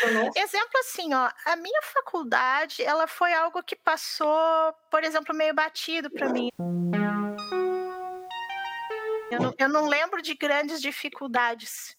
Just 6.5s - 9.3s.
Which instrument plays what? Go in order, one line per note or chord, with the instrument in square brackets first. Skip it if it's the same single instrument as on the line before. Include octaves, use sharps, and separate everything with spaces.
[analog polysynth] F3
G#3
D#6
F#4
A#5
G5
A#5
A4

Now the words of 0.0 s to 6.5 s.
Exemplo assim, ó, a minha faculdade, ela foi foi algo que passou, por exemplo, meio batido para mim.